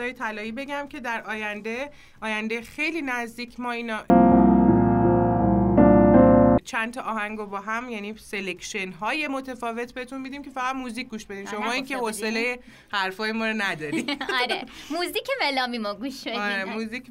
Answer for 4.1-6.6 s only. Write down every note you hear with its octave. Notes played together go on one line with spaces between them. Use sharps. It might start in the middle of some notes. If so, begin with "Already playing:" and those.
Already playing: C2 F3 A#3 C4
C2
A#2
F3
C2
C2 A#3 D4
A#2 C4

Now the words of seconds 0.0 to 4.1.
های طلایی بگم که در آینده آینده خیلی نزدیک ما اینا